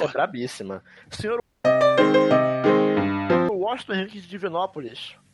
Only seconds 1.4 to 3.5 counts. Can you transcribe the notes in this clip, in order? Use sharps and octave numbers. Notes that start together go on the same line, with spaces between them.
C3 D#5
D5
D#3 G#3 C4 C5
C5
C3 D#5
D#3 G#3 C4
G2
F3 C4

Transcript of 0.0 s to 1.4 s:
boa. é brabíssima. Senhor